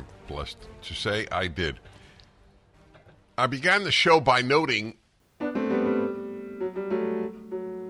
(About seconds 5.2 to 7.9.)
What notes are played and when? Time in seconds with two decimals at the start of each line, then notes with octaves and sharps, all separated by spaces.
5.40 B3 D4
5.55 A3 C4
5.70 G3 B3
5.85 G3
6.60 F#3
6.76 G3
6.90 F#3 A3
7.51 F#3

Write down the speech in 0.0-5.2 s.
blessed to say I did. I began the show by noting